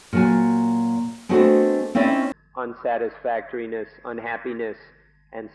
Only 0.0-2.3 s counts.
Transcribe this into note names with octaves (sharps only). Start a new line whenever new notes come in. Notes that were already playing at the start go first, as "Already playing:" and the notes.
A#2 F#3 G#5
G#3 A3 B3 C4 D4 F#4
C4 C#4 D#4 E4 D5